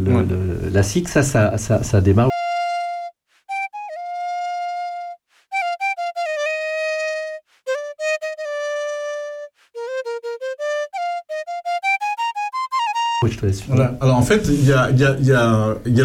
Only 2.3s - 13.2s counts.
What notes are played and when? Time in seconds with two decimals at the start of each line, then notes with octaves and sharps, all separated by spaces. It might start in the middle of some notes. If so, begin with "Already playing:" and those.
Already playing: F5
3.49 G5
3.73 G#5
3.89 D#5
3.96 F5
5.52 G5
5.62 F5
5.80 G5
5.97 F5
6.16 F5
6.26 D#5
6.37 D5
6.46 D#5
7.67 C5
7.75 D5
7.99 D#5
8.22 D#5
8.37 D#5
8.45 D5
9.75 A#4
9.88 C5
10.05 A#4
10.23 A#4
10.40 C5
10.59 D5
10.93 G5
10.98 F5
11.30 D#5
11.47 F5
11.65 F5
11.83 G5
12.01 G#5
12.18 A#5
12.35 G#5
12.53 C6
12.72 C6
12.79 A#5
12.87 G#5
12.94 A#5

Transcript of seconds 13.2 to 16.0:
Oui, je te laisse. finir. Voilà. Alors en fait, il y a, il y, a, il y, a, il y a